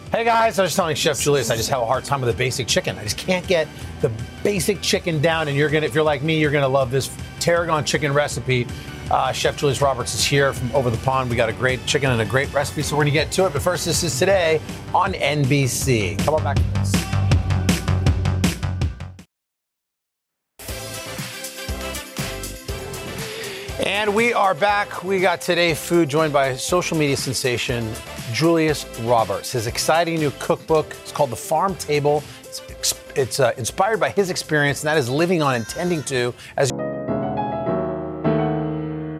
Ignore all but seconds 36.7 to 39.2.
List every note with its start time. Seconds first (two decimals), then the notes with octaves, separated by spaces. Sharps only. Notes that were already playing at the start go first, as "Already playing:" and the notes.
Already playing: C#2 C#3 E3 G#3 B3
36.79 D#5
36.93 D#5
37.08 E1 D#2 C#3 G#3 E5
37.22 F#5
37.37 G#5
37.52 E5
37.66 D#2 D#3 F#3 E5
38.24 D#2 D#3 A3 E5
38.39 F#5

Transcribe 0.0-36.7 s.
Hey guys, I was telling Chef Julius I just have a hard time with the basic chicken. I just can't get the basic chicken down. And you're gonna, if you're like me, you're gonna love this tarragon chicken recipe. Uh, Chef Julius Roberts is here from over the pond. We got a great chicken and a great recipe, so we're gonna get to it. But first, this is today on NBC. Come on back to this. And we are back. We got today food joined by social media sensation Julius Roberts. His exciting new cookbook is called The Farm Table. It's, uh, inspired by his experience, and that is living on and tending to, as